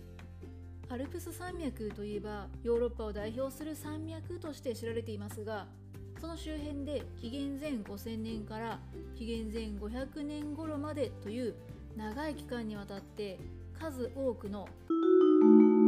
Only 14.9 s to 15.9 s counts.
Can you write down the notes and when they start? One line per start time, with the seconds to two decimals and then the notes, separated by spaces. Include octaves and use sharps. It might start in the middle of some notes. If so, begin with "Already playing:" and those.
Already playing: E4
15.03 F#4
15.21 D#4
15.41 A3
15.60 A3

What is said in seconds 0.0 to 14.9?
アルプス山脈といえばヨーロッパを代表する山脈として知られていますが その周辺で紀元前5000年から 紀元前500年頃までという 長い期間にわたって数多くの